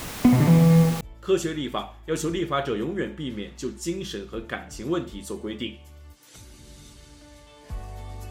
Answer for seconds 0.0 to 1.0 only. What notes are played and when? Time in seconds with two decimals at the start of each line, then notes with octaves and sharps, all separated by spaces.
0.25 B3
0.32 B2
0.40 D3
0.48 E3